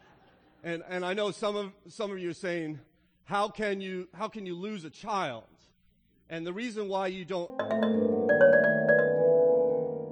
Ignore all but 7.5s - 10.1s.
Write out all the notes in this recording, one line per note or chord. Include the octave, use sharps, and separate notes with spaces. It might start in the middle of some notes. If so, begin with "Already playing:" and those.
Already playing: C4
A2 D#5
E5
A#3
D#5
G2
F#3
D#3 D5
C#5
A3
D5
D#3 D5
B3
D5
F#2 D#5
E3
C#3
A#3
D#3
A#3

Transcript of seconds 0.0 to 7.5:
And, and I know some of, some of you are saying, how can you, how can you lose a child? And the reason why you don't